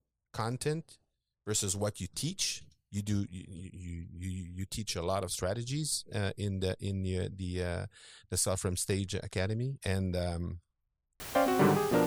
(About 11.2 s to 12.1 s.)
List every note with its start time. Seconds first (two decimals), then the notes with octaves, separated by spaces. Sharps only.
11.35 C#4 C5 D5 F5 G5
11.46 C4 F#4
11.59 G#2 D3 D#3 F#3 G3
11.74 G4 G#4
11.91 B2 F3 D4 A#4